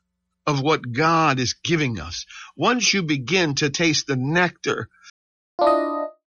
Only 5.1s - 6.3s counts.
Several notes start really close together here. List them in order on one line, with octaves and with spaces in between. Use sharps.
F4 D4 E4 D#5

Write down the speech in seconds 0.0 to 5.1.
of what God is giving us, once you begin to taste the nectar